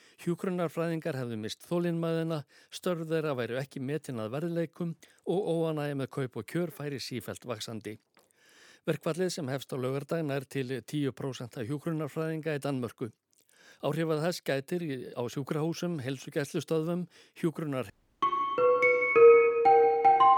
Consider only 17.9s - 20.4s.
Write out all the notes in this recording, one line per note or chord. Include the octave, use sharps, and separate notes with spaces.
C#6
B4
C#7
A#4
G5
G5
C6